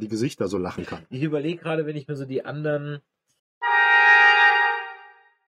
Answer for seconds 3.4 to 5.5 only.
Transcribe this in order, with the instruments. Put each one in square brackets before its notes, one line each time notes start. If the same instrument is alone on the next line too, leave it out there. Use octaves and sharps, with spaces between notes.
[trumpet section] G4 G#4 A#4 A#5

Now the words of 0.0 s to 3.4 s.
die Gesichter so lachen kann. Ich überlege gerade, wenn ich mir so die anderen.